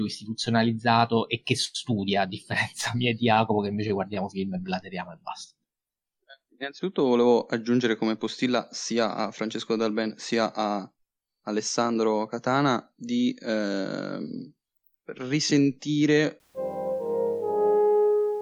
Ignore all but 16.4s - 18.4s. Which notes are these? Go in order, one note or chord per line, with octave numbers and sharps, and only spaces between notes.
F2 D#3 G3 C5
G#2 F3 G#3 A#4
G2 F3 G#3 G#4